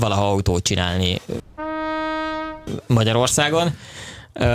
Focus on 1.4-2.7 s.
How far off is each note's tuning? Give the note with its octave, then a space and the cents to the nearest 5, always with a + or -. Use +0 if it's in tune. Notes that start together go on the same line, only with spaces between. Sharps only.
D#4 +15